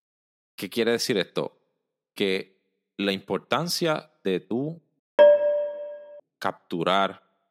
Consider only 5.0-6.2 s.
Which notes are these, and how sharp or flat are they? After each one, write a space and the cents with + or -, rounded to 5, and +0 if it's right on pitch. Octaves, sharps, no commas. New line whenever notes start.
D5 +0 A#5 +10